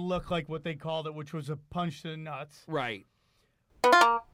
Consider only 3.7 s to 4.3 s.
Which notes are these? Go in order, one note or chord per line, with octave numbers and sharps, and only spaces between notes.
B3
F4
A#3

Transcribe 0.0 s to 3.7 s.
look like what they called it, which was a punch to the nuts. Right.